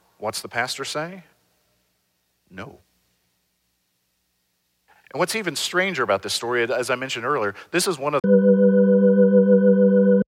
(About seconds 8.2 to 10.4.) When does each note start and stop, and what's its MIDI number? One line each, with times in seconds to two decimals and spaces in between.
8.24 10.22 55
8.24 10.22 71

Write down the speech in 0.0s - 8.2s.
What's the pastor say? No. And what's even stranger about this story, as I mentioned earlier, this is one of